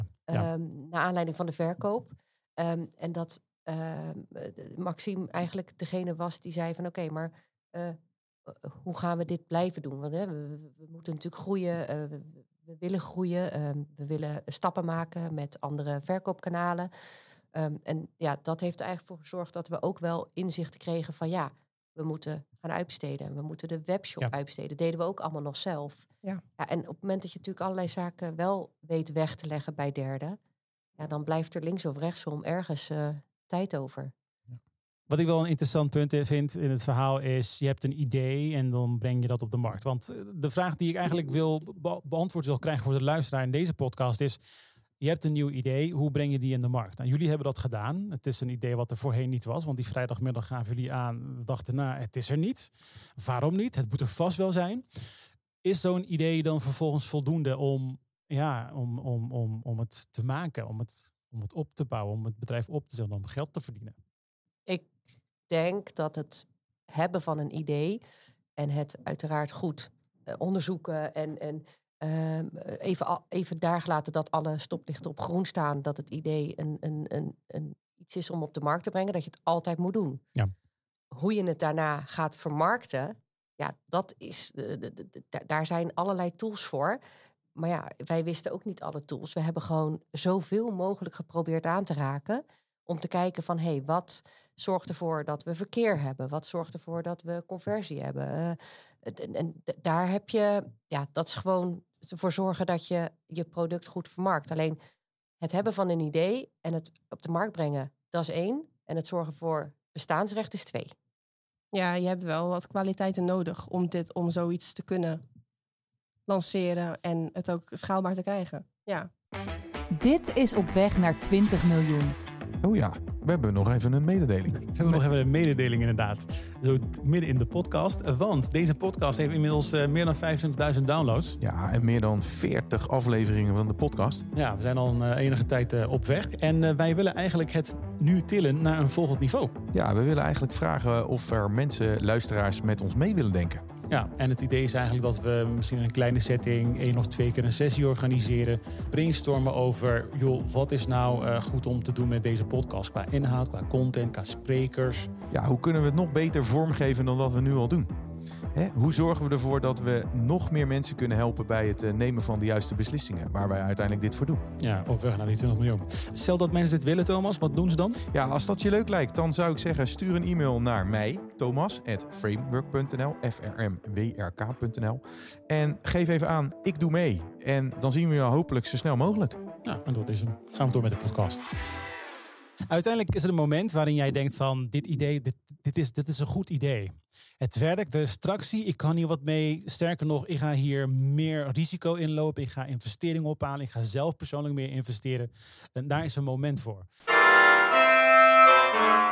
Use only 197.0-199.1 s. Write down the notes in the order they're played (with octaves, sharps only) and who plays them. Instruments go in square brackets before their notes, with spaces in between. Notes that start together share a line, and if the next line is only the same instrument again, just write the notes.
[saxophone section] E3 G3 A#3 F4 A4 A#4
C4 E5
B2 C5 D5
G#2 A3